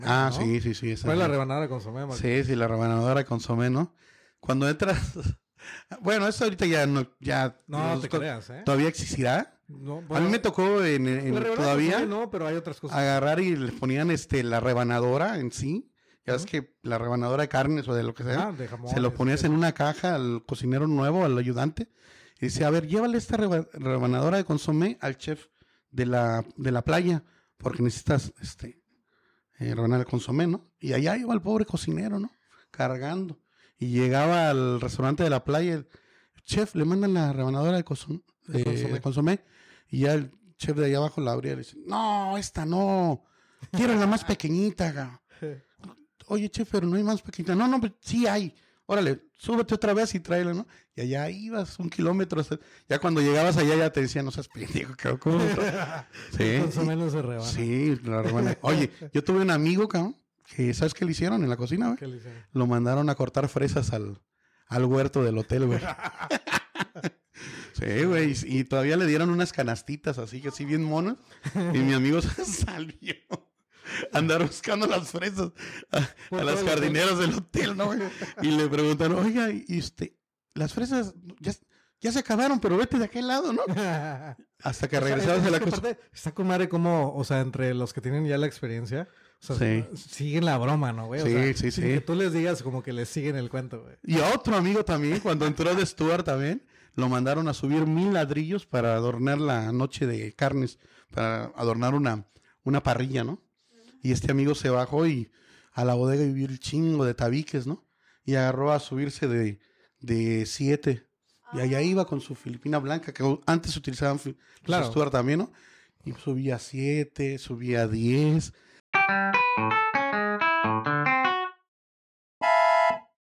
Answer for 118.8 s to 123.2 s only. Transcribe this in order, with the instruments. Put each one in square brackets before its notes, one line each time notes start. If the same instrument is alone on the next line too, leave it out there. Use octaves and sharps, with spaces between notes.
[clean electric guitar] G4
G3
B4
A2
A4
C#4
G#3
E4
A2
D3
C4
F#4
[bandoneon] E5 F5 G#5 A5 B5